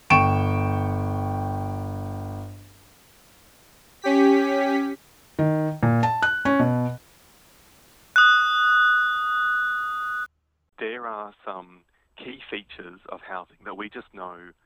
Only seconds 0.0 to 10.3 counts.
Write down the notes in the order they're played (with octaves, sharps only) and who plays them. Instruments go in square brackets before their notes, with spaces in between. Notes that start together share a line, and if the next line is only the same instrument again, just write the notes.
[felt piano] G1 G5 C#6 D7 E7
[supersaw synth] C#4 G4 B6
[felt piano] D#3
A#2
A5
F#6
C#4
B2
[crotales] D#6 F#6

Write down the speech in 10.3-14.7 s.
There are some key features of housing that we just know